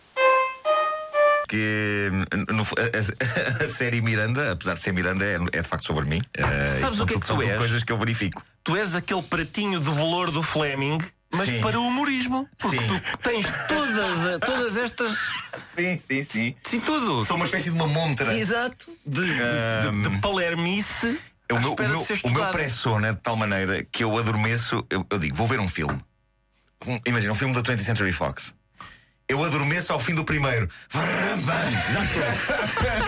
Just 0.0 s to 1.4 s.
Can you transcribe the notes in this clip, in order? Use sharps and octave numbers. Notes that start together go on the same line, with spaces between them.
C5
D#5
D5